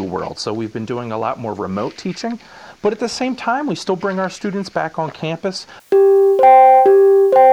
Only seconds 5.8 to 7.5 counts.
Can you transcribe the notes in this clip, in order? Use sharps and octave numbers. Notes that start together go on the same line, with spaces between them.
G4
C5 G5
G4
C5 G5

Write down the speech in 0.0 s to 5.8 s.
world. So we've been doing a lot more remote teaching. But at the same time, we still bring our students back on campus